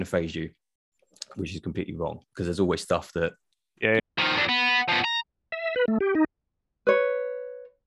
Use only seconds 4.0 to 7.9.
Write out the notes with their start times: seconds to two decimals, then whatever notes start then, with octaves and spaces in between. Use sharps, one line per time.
4.18 D#3 F3
4.35 F2 D4
4.49 B3
4.89 F3 B3
5.05 A#5
5.52 E5
5.76 B4
5.88 A3
6.01 G4
6.15 D#4
6.87 B4 C#5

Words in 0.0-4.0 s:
to faze you, which is completely wrong because there's always stuff that Yeah, you